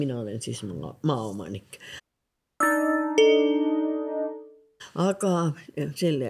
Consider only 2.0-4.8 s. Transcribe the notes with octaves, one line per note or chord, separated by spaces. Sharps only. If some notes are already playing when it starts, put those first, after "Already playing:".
D4 D#4 E6 A6
A4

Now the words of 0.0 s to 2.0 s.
mina olen siis maa, maaomanik,